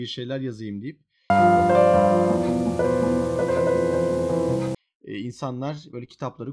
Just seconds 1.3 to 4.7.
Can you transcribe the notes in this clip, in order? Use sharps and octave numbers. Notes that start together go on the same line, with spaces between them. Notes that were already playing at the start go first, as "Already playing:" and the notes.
Already playing: G2 F5
F3
G2
C5
F3 D5
G2
F3
E2
B2
E2
B4
B2 C5
E2
B2
F2 B4
C5
E3 B4
B4
F2
E3 C5
F2
E3
C2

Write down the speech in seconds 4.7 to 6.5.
e, insanlar böyle kitapları